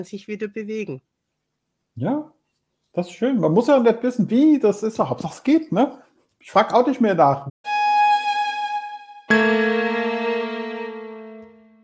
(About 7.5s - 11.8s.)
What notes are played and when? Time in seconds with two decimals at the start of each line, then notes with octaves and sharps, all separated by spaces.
7.66 G#5
9.30 A3 A#3 G#6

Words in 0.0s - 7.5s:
sich wieder bewegen. Ja, das ist schön. Man muss ja nicht wissen, wie, das ist ja, Hauptsache es geht, ne? Ich frage auch nicht mehr nach,